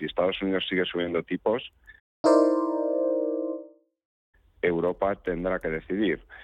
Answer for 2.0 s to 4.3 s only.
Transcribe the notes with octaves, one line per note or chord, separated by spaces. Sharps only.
D#4 E4 A#4 C5 D5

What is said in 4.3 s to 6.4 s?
Europa tendrá que decidir.